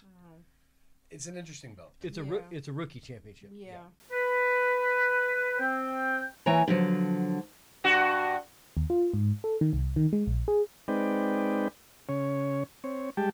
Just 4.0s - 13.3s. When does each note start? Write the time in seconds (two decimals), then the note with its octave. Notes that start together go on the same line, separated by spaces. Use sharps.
4.11 B4
5.58 C4 C5 G5
6.46 E3 A#3 C#5 G#5 A#5
6.68 D3 F3 F#3
7.84 G2 F#4
8.77 D#2
8.90 F4
9.13 G#2
9.44 A4
9.61 D#3
9.73 C2
9.96 D#3
10.13 G#3
10.27 A#1
10.48 G#4
10.88 G#3 C4 D#4 B4 D5 G5
12.09 C#3 C#5
12.84 C4 C#5
13.17 G3 G#3 G4 G5 A5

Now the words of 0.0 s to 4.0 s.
Oh. It's an interesting belt. It's a roo- Yeah. it's a rookie championship. Yeah.